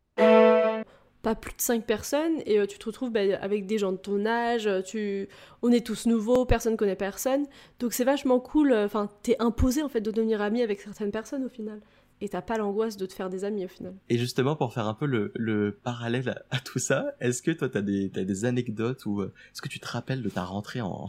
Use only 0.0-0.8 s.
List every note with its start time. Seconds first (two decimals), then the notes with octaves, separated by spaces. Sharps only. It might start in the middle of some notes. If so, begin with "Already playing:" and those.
0.19 A3 B4 E5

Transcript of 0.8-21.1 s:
pas plus de 5 personnes et euh, tu te retrouves bah, avec des gens de ton âge, euh, tu... on est tous nouveaux, personne connaît personne. Donc c'est vachement cool, euh, enfin t'es imposé en fait de devenir ami avec certaines personnes au final. Et t'as pas l'angoisse de te faire des amis au final. Et justement pour faire un peu le, le parallèle à, tout ça, est-ce que toi t'as des, as des anecdotes ou est-ce que tu te rappelles de ta rentrée en,